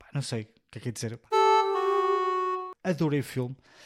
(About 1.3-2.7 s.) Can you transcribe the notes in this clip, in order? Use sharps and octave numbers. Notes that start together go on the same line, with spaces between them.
G4 A4
F#4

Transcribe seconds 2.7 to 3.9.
Adorei o filme.